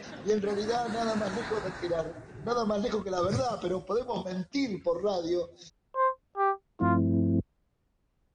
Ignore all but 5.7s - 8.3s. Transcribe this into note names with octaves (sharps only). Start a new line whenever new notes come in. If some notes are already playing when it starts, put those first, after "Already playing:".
C5
G4
G2 F3 A3 C4 E4 F4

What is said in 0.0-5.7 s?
y en realidad nada más lejos de que la, nada más lejos que la verdad, pero podemos mentir por radio,